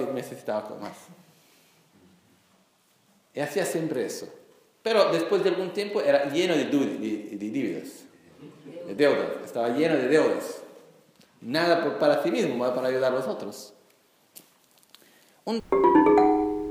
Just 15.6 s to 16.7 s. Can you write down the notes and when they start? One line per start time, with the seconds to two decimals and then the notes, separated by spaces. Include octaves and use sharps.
15.72 G4
15.84 F4
15.95 D#4
16.06 G#4
16.18 F#5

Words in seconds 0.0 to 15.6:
que necesitaba más. Y hacía siempre eso. Pero después de algún tiempo era lleno de, dívidas, de deudas, estaba lleno de deudas. Nada para sí mismo, para ayudar a los otros. Un